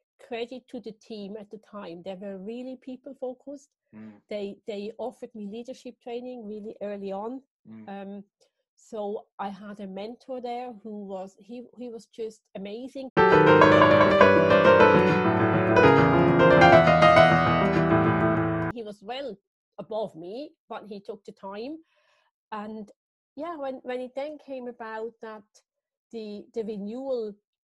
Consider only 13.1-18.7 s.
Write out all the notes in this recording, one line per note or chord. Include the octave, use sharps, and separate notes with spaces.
F#3 G4 A4
D#3 A4 B4
G#2 A#4 C5
G#2 C#5
G#2 D5
C#5
G#2 D5
C#5
G3
D5
G2 B4 C#5
E3
G2 C5 D5
G2 A#4 C5
G2 A4 B4
F#3
F#3
A2
A2
F#3
A2
B4
C#3 G#4 A#4
E2
F3
E2
F3 A#4 C5
C5 D5
E2 F5 G5
E2 E5 F#5
E2 D#5 F5
E2 D#5 F5
E2 E5 F#5
E2
E2
G3
E3
A2
A2
A2
A2